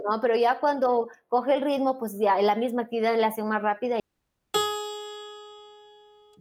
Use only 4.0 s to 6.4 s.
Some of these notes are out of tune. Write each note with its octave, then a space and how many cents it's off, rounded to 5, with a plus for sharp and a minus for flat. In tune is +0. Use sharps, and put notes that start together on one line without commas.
G#4 +15